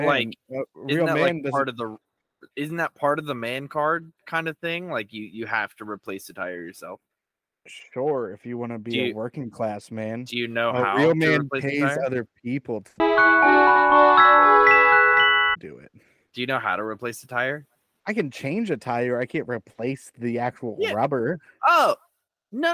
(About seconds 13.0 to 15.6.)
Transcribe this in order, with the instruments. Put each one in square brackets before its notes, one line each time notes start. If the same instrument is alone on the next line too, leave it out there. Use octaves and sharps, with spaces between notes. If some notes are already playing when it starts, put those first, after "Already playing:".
Already playing: [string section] E4 G#4
[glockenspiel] C#6 F#6 C#7
[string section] D4 F#4 [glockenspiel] G#5
[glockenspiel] B5 F#6
[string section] D4 F#4 [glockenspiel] C#6
[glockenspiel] E6 G#6 B6
[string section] G#4 B4 [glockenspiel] E6
[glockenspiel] B6 E7
F#6
B6 F#7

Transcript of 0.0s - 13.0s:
man- like- uh, Isn't real that man like part of the isn't that part of the man card kind of thing? Like you you have to replace the tire yourself. Sure, if you want to be Do a working class man. Do you know A how real man pays other people to